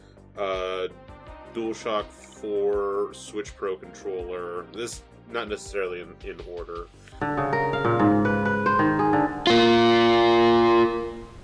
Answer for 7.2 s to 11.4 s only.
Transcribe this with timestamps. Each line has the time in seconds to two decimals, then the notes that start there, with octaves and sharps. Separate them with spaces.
7.21 D3
7.37 C#3
7.53 A#4
7.73 F5
7.85 A#2
7.99 G#2
8.25 B4
8.45 B4
8.66 C5
8.79 D#3
8.99 G#4
9.13 D3
9.47 A#3 F4